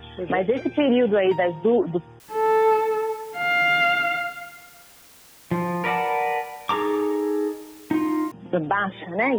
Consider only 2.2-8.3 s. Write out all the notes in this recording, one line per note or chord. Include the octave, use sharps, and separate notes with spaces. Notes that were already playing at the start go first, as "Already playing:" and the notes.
A4
F5
F3
A#4 B4 D5 F#5 A5
D#4 G#4 A4 A#5 D6
D#4 F4